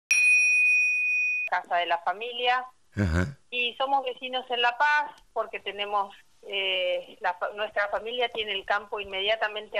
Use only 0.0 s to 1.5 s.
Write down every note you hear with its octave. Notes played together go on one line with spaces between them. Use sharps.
D#7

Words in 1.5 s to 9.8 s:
casa de la familia. Y somos vecinos en La Paz porque tenemos, eh, nuestra familia tiene el campo inmediatamente